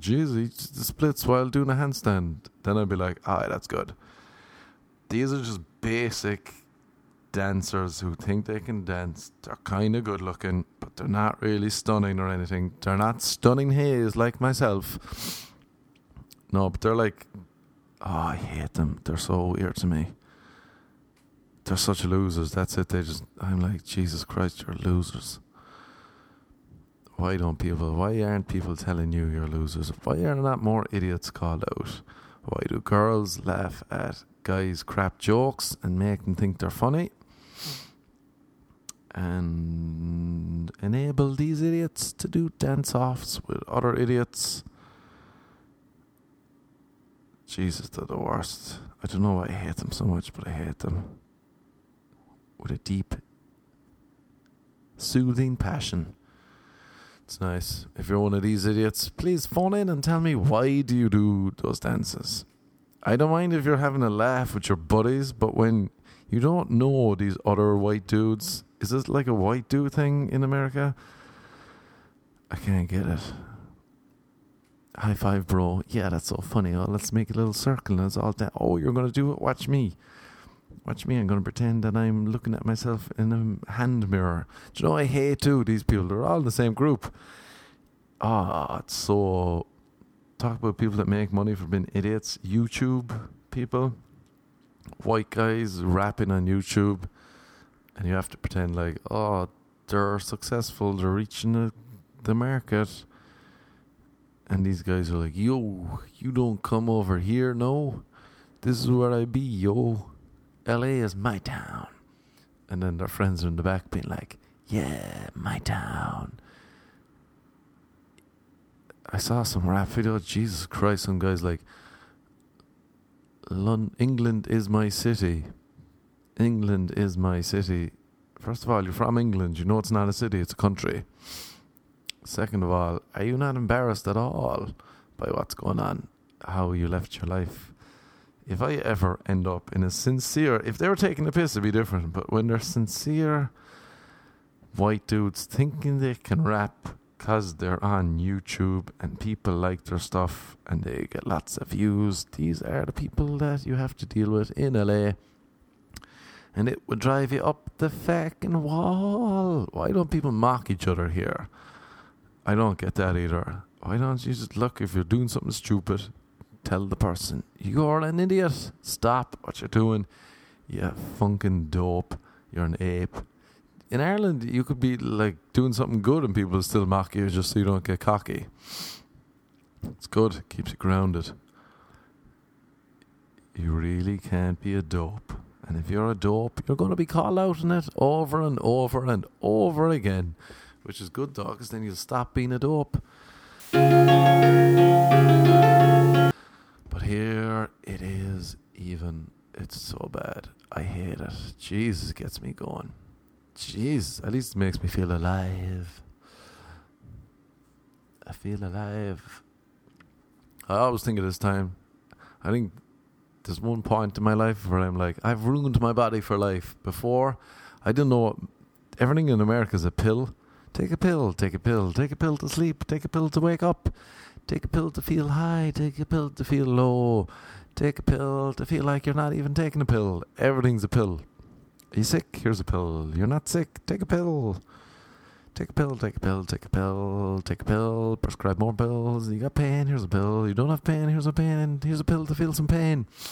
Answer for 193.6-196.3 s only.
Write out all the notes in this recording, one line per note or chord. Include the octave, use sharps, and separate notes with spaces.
C#3 F4
F4
F3 C#4 C#5
C#5
C#3 A#4
F3 C#4
C#3 G4
E4
F3 C#4 F4
A4
C#3 C#5
F3 C#4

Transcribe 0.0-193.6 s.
Jeez, he splits while doing a handstand. Then I'd be like, ah, that's good. These are just basic dancers who think they can dance. They're kind of good looking, but they're not really stunning or anything. They're not stunning haze like myself. No, but they're like Oh, I hate them. They're so weird to me. They're such losers. That's it. They just. I'm like, Jesus Christ, you're losers. Why don't people? Why aren't people telling you you're losers? Why are not more idiots called out? Why do girls laugh at guys' crap jokes and make them think they're funny? And enable these idiots to do dance offs with other idiots Jesus, they're the worst. I don't know why I hate them so much, but I hate them with a deep, soothing passion. It's nice. If you're one of these idiots, please phone in and tell me why do you do those dances. I don't mind if you're having a laugh with your buddies, but when you don't know these other white dudes, is this like a white dude thing in America? I can't get it. High five, bro. Yeah, that's so funny. Oh, let's make a little circle and it's all that. Oh, you're going to do it? Watch me. Watch me. I'm going to pretend that I'm looking at myself in a hand mirror. Do you know, I hate too these people. They're all in the same group. Ah, oh, it's so. Talk about people that make money for being idiots. YouTube people. White guys rapping on YouTube. And you have to pretend like, oh, they're successful. They're reaching the, the market and these guys are like, yo, you don't come over here, no? This is where I be, yo. LA is my town. And then their friends are in the back being like, yeah, my town. I saw some rap video. Jesus Christ, some guys like, Lon- England is my city. England is my city. First of all, you're from England. You know it's not a city, it's a country. Second of all, are you not embarrassed at all by what's going on? How you left your life? If I ever end up in a sincere, if they were taking the piss, it'd be different. But when they're sincere white dudes thinking they can rap because they're on YouTube and people like their stuff and they get lots of views, these are the people that you have to deal with in LA and it would drive you up the fucking wall. Why don't people mock each other here? I don't get that either. Why don't you just look if you're doing something stupid, tell the person you're an idiot. Stop what you're doing. You fucking dope. You're an ape. In Ireland, you could be like doing something good and people still mock you just so you don't get cocky. It's good. Keeps you grounded. You really can't be a dope. And if you're a dope, you're going to be called out on it over and over and over again, which is good, though, because then you'll stop being a dope.